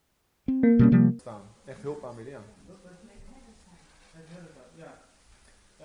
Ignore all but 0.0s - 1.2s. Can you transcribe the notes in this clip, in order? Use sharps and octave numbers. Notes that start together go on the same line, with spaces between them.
C4
A#3
B2 G3 C#4
C3 F3 G3